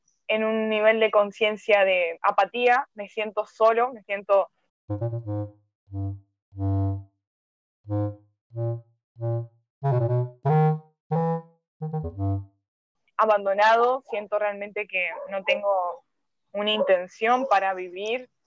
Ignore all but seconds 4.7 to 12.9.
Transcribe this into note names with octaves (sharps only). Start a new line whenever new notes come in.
G#2
A#2
A#2
G#2
G2
G2
G#2
A#2
A#2
C#3
B2
A#2
B2
C#3
D#3
D#3
E3
D#3
D#3
E2
G2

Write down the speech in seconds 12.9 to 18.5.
abandonado, siento realmente que no tengo una intención para vivir,